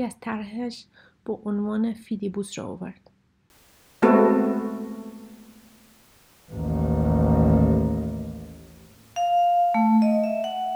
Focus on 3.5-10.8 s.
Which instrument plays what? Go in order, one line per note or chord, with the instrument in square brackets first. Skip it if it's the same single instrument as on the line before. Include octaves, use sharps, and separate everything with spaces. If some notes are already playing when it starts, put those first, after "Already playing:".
[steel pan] G#3 A3 B3 C4 F#4 A4
[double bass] A1 D#2
[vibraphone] F5
A3
D#5
E5
F#5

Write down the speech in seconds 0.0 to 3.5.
از طرحش با عنوان فیدیبوس را آورد.